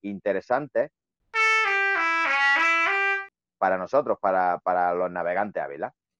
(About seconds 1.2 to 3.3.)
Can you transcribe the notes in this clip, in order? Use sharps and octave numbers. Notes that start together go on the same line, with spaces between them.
A4
G4
E4
C#4
E4
G4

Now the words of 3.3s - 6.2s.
para nosotros, para, para, los navegantes a vela.